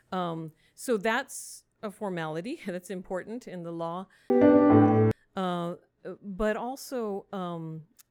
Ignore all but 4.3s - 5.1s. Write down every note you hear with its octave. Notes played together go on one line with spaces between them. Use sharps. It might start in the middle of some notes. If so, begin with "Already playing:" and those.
Already playing: B3 G4
D4
A2